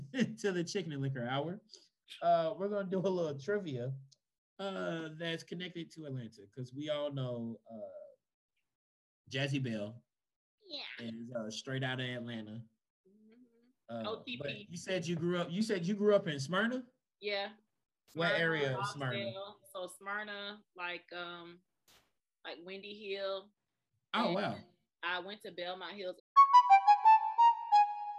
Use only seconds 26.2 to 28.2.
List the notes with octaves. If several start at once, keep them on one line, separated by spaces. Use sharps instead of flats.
C#6
B5
G5
G#5
A5
A#5
G#5